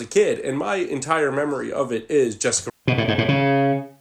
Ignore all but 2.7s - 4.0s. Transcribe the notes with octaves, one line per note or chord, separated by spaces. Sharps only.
B2
A2
G#2
A2
C#3